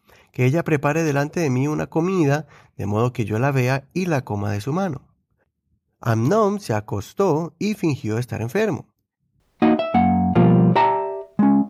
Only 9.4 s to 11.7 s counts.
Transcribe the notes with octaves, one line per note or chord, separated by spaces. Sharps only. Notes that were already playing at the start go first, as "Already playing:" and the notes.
A#3 D#4 F#4 D#5 F#5
E5
F#2 A#3 F#5
B2 F3 G3 A#3 F4
G4 D5 E5 A5 A#5
G#3 C#4